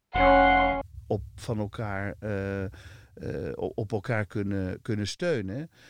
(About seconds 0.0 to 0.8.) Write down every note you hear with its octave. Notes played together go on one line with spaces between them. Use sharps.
F1 C#4 F#5 C6